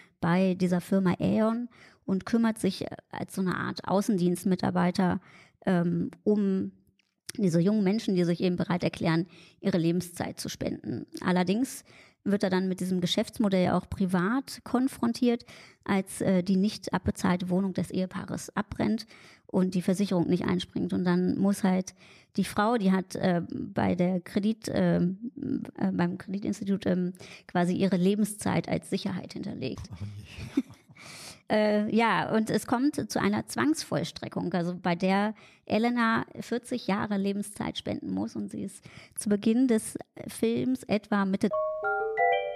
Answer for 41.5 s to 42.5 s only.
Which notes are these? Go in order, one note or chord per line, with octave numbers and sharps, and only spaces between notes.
D#5 C#6
G#4 G5 F6
A4
B4 F5 G5 B6
D5 D7 G7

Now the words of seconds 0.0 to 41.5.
bei dieser Firma Aeon und kümmert sich als so eine Art Außendienstmitarbeiter ähm, um diese jungen Menschen, die sich eben bereit erklären, ihre Lebenszeit zu spenden. Allerdings wird er dann mit diesem Geschäftsmodell auch privat konfrontiert, als äh, die nicht abbezahlte Wohnung des Ehepaares abbrennt und die Versicherung nicht einspringt. Und dann muss halt die Frau, die hat äh, bei der Kredit, äh, äh, beim Kreditinstitut äh, quasi ihre Lebenszeit als Sicherheit hinterlegt. Äh, ja, und es kommt zu einer Zwangsvollstreckung, also bei der Elena 40 Jahre Lebenszeit spenden muss und sie ist zu Beginn des Films etwa Mitte